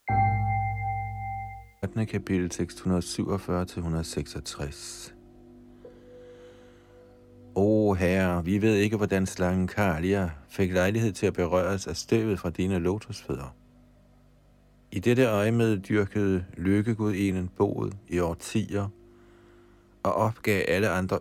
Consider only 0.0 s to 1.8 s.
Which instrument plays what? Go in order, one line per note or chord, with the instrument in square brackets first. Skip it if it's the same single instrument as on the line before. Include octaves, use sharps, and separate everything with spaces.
[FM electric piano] A#1 G#2 G5 C7